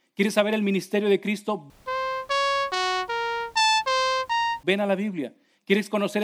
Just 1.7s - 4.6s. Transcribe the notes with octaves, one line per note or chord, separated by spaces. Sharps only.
C5
C#5
F#4
A#4
A5
C5
A#5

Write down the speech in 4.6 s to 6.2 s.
Ven a la Biblia. ¿Quieres conocer